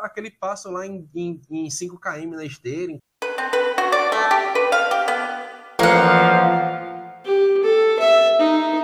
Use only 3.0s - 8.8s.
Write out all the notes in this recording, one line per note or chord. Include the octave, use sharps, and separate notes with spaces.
B4
C4
B4
F#4
D5
A3
G4
B4
F5
G4
B3
A1 F3 A#3 F5 F#5
G4
A4
E5
D#4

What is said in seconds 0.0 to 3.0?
aquele passo lá em, em, em 5 km na esteira, em